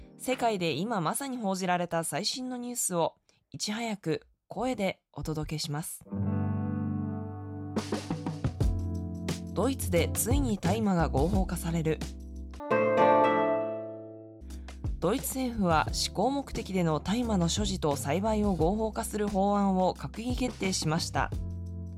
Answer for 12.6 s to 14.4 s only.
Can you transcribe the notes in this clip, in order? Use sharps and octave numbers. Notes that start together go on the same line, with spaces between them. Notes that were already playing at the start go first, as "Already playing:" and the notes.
Already playing: D4
A2 C5
F3 A3 D4 D5
A2 E5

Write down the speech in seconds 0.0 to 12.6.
世界で今まさに報じられた最新のニュースをいち早く声でお届けします。ドイツでついに大麻が合法化される。